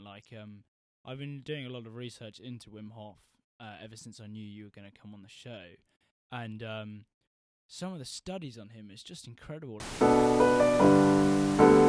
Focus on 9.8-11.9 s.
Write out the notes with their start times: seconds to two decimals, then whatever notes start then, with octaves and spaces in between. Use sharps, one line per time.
10.01 B2 B3 D4 A4
10.40 B4
10.60 D5
10.80 G2 D3 G3 D4 B4
11.58 D2 D3 G3 B3 A4